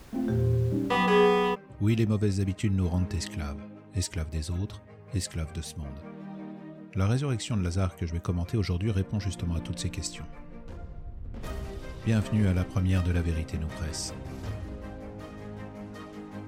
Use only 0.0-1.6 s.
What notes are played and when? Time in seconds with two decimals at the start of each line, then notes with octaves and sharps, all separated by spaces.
0.13 A3 C4 F4
0.28 E2 A#2 G4 C5
0.72 G3 C#4 D#4
0.90 F#3 B3 G5 B5 D6
1.08 B3 G#4